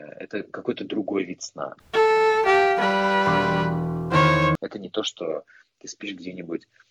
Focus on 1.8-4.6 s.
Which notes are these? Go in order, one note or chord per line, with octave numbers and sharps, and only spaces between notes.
A4
G4 F5 A5
G3 B4
E1 C6 D6
E2 D#3 E3 C5 C#5